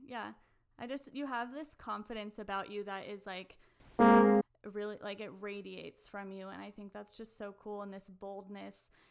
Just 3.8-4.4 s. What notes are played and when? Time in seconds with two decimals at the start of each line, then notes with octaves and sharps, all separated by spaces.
3.99 G#3 A#3 C4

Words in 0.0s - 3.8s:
Yeah. I just you have this confidence about you that is like